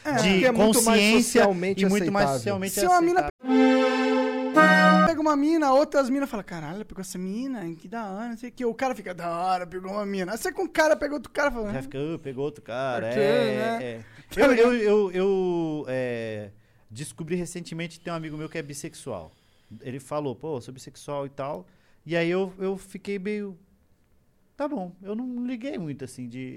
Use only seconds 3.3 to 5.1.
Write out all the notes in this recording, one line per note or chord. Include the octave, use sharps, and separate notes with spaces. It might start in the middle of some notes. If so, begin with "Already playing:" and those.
C4 A4
F#3 D#4 F#5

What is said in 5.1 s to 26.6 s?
pega uma mina, outras minas falam, caralho, ela pegou essa mina, que da hora, não sei o que. O cara fica, da hora, pegou uma mina. Aí você com o cara pega outro cara fala, Já "Ah, fica, "Ah, pegou outro cara. Porque, é, né? é. Eu, eu, eu, eu, é, descobri recentemente que tem um amigo meu que é bissexual. Ele falou, pô, eu sou bissexual e tal. E aí eu, eu fiquei meio. Tá bom, eu não liguei muito assim de.